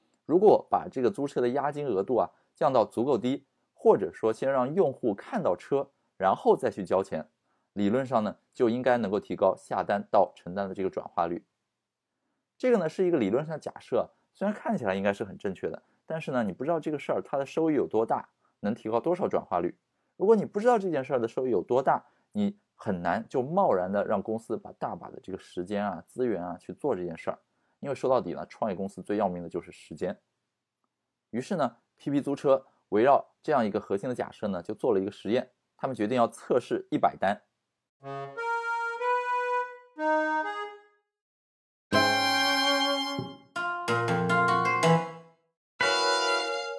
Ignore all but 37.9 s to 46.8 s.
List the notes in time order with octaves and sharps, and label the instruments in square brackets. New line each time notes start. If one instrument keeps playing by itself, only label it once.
[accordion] C#3
A#4
B4
D#4
G#4
[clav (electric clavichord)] G#2 C5 E5 [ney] C#4 [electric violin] G5 [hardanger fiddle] C6
[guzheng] F4
A#2
F2
F4
F#4
C5
E3
[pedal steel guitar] E4 F#4 B4 [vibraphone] A#4 C#5 G#5 [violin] F5